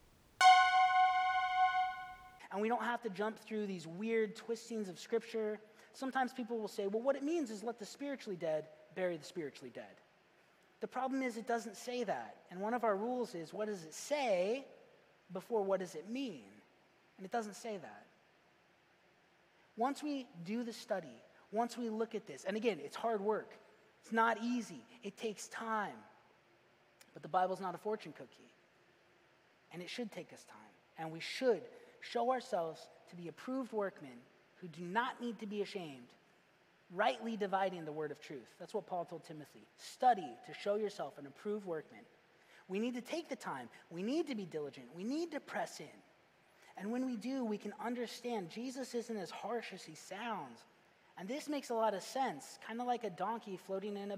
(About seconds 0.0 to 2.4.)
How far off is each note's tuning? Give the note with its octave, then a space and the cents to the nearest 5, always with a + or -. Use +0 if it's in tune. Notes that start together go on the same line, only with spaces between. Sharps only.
F#5 +0 C6 +30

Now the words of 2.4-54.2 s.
And we don't have to jump through these weird twistings of Scripture. Sometimes people will say, well, what it means is let the spiritually dead bury the spiritually dead. The problem is, it doesn't say that. And one of our rules is, what does it say before what does it mean? And it doesn't say that. Once we do the study, once we look at this, and again, it's hard work, it's not easy, it takes time. But the Bible's not a fortune cookie. And it should take us time. And we should show ourselves to be approved workmen who do not need to be ashamed, rightly dividing the word of truth. That's what Paul told Timothy. Study to show yourself an approved workman. We need to take the time. We need to be diligent. We need to press in. And when we do, we can understand Jesus isn't as harsh as he sounds. And this makes a lot of sense, kind of like a donkey floating in a